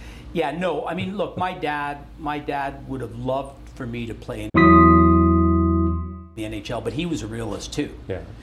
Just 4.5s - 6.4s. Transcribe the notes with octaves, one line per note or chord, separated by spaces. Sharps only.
E2 F#3 E4 C6 D#6 B6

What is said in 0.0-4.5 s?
Yeah, no. I mean, look, my dad, my dad would have loved for me to play in